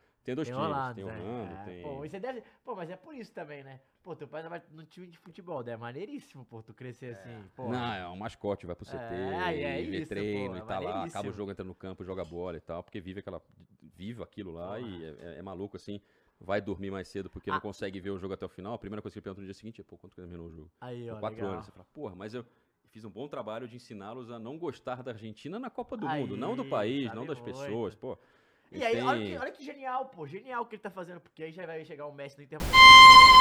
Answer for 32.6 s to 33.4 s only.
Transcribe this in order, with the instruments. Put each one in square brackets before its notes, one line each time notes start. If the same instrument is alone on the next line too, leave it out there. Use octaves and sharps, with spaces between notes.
[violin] C6